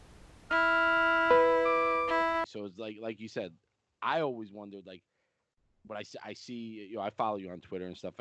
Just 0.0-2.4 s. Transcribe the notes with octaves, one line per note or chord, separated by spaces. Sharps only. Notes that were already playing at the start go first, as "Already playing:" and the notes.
E4 F6
B4
D6
E4